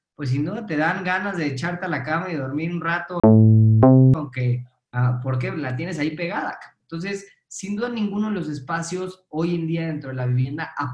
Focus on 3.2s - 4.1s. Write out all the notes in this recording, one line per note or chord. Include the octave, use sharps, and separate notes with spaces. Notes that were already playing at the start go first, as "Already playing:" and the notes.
A2
C3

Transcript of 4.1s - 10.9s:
aunque, ah, porque la tienes ahí pegada. Entonces, sin duda ninguno de los espacios hoy en día dentro de la vivienda, a